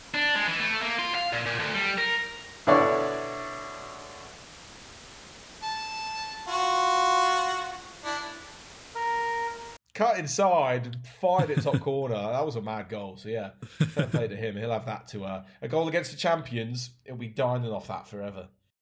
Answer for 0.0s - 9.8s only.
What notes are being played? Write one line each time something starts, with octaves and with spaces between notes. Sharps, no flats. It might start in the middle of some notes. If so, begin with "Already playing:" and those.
D4
G#3
E3
A3
A#3
F4
F5
A#2
A#2
D2
G3
A#4
B2 D3 E4 C#5 D5 C#6
A5
F4 F#4
D4 E4
A#4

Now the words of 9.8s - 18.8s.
cut inside, fired it top corner. That was a mad goal. So yeah, fair play to him. He'll have that to uh, a goal against the champions. He'll be dining off that forever.